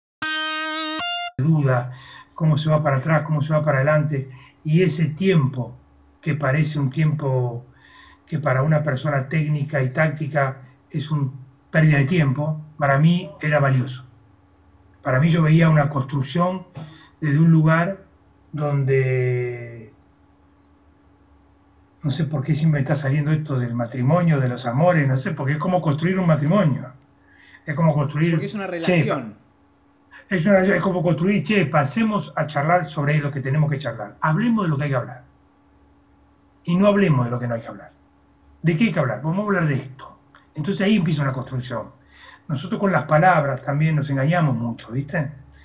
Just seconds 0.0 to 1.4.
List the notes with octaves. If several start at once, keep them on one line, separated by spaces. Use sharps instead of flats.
D#4
F5